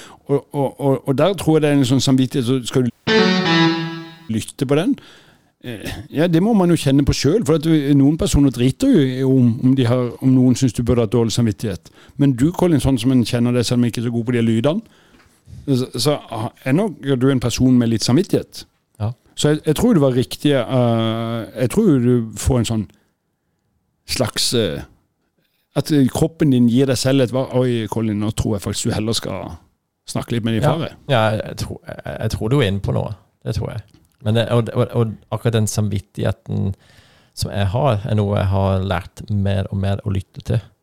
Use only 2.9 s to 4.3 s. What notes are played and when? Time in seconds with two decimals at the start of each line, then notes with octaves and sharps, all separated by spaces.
3.08 A3
3.18 F#3
3.45 E3